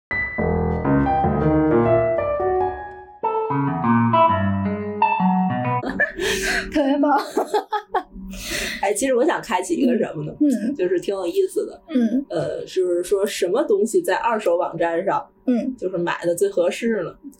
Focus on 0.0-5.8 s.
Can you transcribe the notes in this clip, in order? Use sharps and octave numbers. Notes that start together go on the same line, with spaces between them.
B6
E1
C#2
G5
D2
D#3
A#2
E5
D5
F#4
G#5
A4
C#3
E2
A#2
E4
G2
G#3
A5
F#3
B2
B3